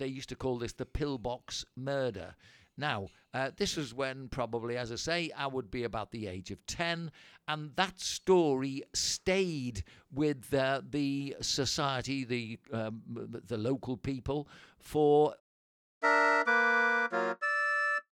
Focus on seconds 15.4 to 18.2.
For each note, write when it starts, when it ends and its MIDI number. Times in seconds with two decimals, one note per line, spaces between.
16.03 16.42 62
16.03 16.42 70
16.03 16.42 76
16.47 17.06 58
16.47 17.06 71
16.47 17.06 86
17.12 17.32 54
17.12 17.32 58
17.12 17.32 65
17.42 17.98 74
17.42 17.98 88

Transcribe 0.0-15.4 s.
they used to call this the pillbox murder. Now, uh, this was when probably, as I say, I would be about the age of 10, and that story stayed with uh, the society, the um, the local people, for